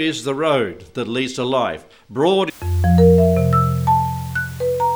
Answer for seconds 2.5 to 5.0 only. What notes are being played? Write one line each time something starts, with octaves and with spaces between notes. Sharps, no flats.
F2
F3
A#4
E5
C3
E6
A5
F#6
B4
A#5